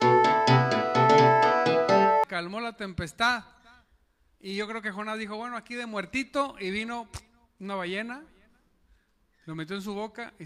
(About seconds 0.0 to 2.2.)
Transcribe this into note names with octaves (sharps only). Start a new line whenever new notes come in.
B2 A4
D3 E4
C3 B3
A2 E5
C3 A4
D3
C3 E4
D3 B3
E3 E5
G3 A4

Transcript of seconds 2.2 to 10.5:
calmó la tempestad. Y yo creo que Jonás dijo, bueno, aquí de muertito. Y vino una ballena, lo metió en su boca y